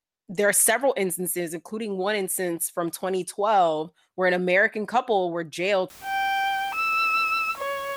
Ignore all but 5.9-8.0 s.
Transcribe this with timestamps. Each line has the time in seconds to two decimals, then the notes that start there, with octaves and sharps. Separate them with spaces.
6.04 G5
6.76 E6
7.58 C#5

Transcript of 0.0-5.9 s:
there are several instances, including one instance from 2012, where an American couple were jailed